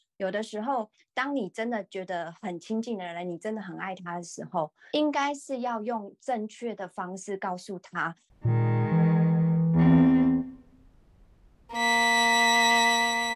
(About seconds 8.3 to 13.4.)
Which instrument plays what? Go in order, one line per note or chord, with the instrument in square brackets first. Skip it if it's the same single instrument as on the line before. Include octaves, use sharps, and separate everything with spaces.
[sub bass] A#2 [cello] D#3 G#3
[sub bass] E3
[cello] E2 C4
[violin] A#3 B6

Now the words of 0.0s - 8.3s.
有的时候，当你真的觉得很亲近的人，你真的很爱他的时候，应该是要用正确的方式告诉他。